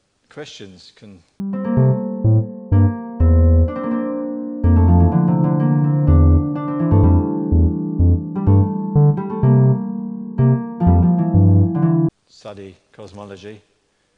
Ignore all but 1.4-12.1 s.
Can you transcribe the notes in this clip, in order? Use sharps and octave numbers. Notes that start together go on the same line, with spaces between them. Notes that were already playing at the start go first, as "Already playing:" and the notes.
Already playing: G3
C4
A#3
C3 A3
A2
G2 A#3
E2 C4
D4
C4
A#3
C4
F2 A#3
A3
F3
E3
D3
C3
D3
A#3
C4
E2 D4
D4
C4
E3
G2 A3
F2 G3
E2
F2
G3
G2 A3
D3
G3
A3
C3 A#3
C3 A#3
F3
F2 G3
F3
E3
G2
D3
E3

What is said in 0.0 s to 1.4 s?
Christians can